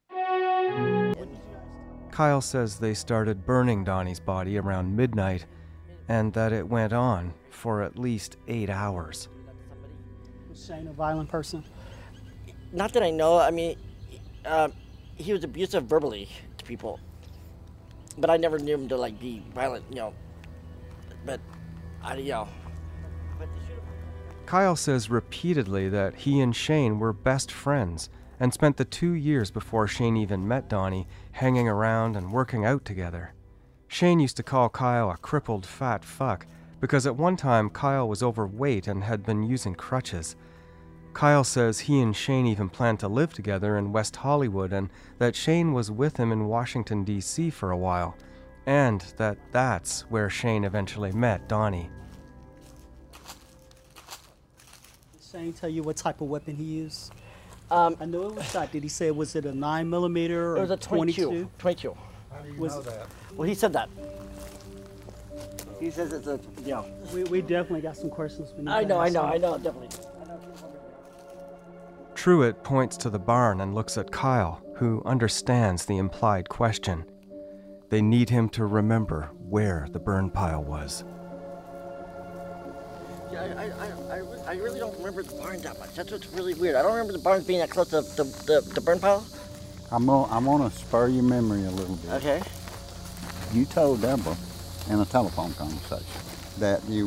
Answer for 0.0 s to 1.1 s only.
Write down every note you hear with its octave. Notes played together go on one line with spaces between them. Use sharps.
F#4
B2 F#3 G#4